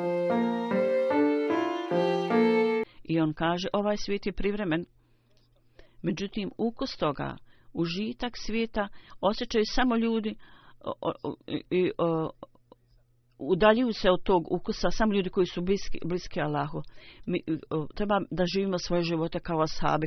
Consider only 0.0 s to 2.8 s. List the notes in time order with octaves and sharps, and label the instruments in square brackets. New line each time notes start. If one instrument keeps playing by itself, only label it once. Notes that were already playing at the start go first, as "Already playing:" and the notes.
Already playing: [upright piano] F3 [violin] C5
[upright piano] A#3 [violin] A#4
[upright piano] G3 [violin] C5
[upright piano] D4 [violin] A4
[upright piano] E4 [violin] F4
[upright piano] F3 [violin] G4
[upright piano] A#3 [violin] A4